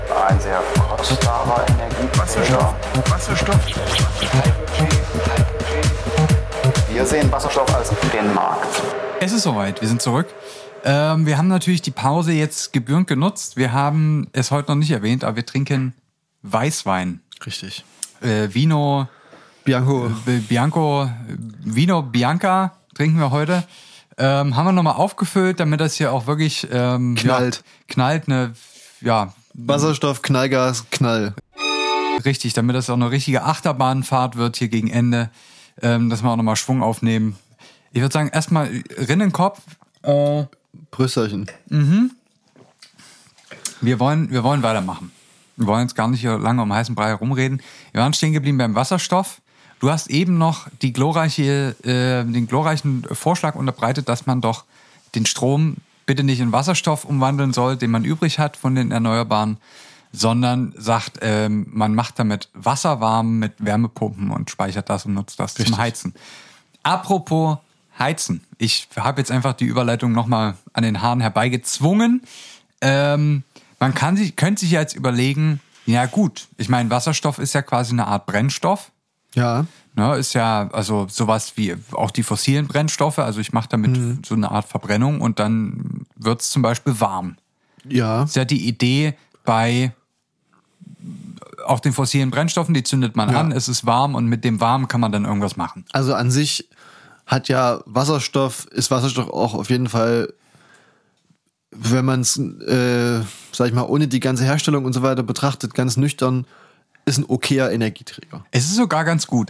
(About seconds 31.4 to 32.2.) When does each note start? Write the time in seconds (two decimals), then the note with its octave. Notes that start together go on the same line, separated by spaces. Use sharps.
31.60 D4 F#4 A4 D#6